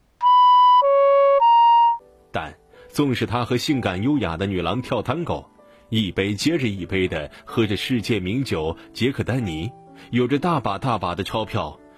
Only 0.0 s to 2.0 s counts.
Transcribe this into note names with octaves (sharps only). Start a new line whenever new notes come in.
B5
C#5
A#5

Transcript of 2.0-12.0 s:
但纵使他和性感优雅的女郎跳探戈。一杯接着一杯的喝着世界名酒杰克丹尼，有着大把大把的钞票，